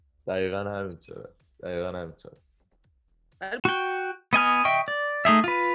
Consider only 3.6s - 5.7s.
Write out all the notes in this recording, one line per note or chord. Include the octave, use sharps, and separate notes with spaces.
F#4 G5
B3 D#5 G#5 F6
D#5 E5 G5 C#6
D5
A3 D#4 G#4 E5
F4 B4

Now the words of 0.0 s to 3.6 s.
دقیقا همینطوره. دقیقا همینطوره. ولی